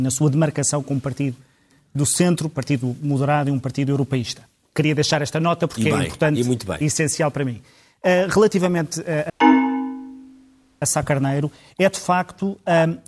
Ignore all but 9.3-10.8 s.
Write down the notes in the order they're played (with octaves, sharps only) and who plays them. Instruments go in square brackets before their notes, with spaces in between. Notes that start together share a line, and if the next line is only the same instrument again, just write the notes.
[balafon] C4 D#4 A#4 G#5 A#5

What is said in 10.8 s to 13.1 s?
a Sá Carneiro, é de facto uh,